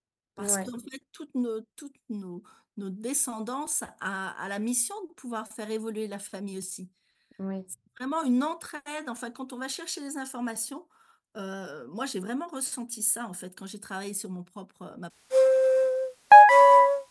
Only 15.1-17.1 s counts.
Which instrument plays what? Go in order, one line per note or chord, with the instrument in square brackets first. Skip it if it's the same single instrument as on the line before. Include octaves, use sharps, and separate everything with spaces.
[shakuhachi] C5
[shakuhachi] D5 [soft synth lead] G#5
[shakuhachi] C#5 [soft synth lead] B5